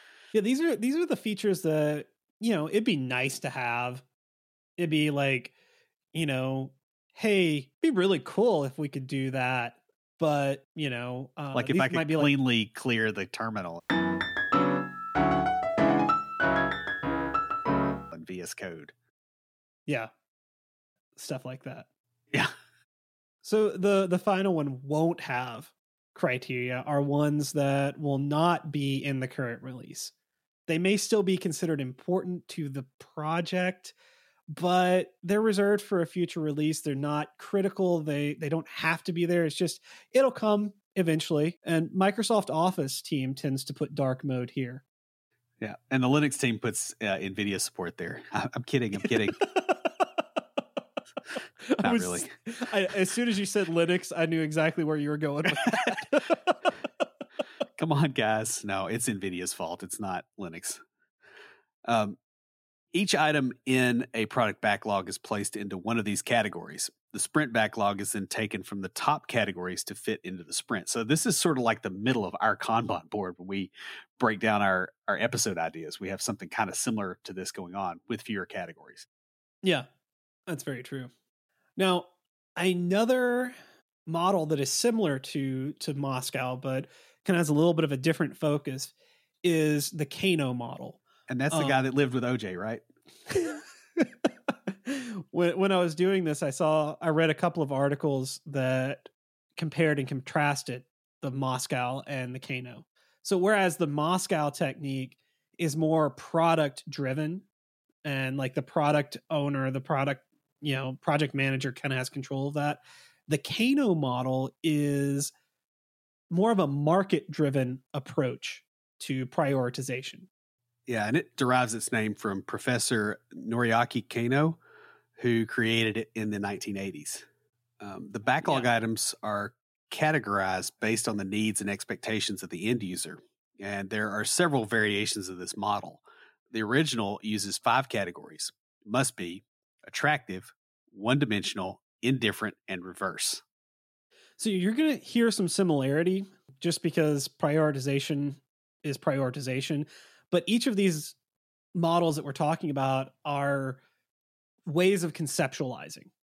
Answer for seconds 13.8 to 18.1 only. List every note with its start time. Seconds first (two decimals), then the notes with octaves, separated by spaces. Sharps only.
13.90 F#2 E3 B3 A6
14.21 A6
14.37 G#6
14.52 C#3 F#3 B3 D4 E6
15.15 D2 D3 F#3 C#4 E4 F#5
15.31 F#5
15.46 F#5
15.63 E5
15.78 C#3 E3 G#3 D4 E5
15.89 F#5
15.99 G#5
16.09 E6
16.40 C#2 C#3 F#3 C#4 E4 F#6
16.56 G#6
16.71 A6
16.87 G#6
17.03 C#2 C#3 E3
17.34 E6
17.50 E6
17.65 C#2 C#3 F#3 A3 B5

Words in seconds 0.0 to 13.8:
Yeah, these are these are the features that you know it'd be nice to have. It'd be like, you know, hey, it'd be really cool if we could do that. But you know, uh, like if I could might be like, cleanly clear the terminal